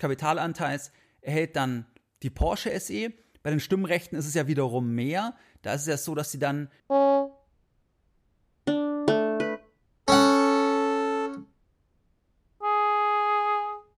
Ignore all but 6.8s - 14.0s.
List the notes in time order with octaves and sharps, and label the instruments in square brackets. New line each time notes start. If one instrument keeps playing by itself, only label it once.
[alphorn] C#4
[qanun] D4
A3
B4
[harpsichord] C#4 F#5 [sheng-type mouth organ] A4
[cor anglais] G#4